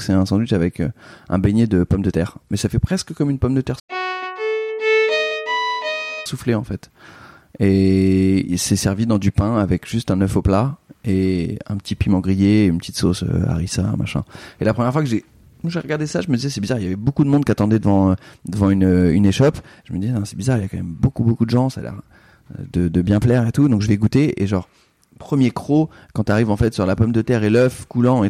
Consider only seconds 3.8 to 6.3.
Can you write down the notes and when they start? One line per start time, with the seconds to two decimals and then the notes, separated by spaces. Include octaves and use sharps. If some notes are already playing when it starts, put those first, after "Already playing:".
3.91 F#4
4.37 A4
4.79 A4
5.10 D#5
5.46 B5
5.83 D#5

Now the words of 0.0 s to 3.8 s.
C'est un sandwich avec un beignet de pommes de terre, mais ça fait presque comme une pomme de terre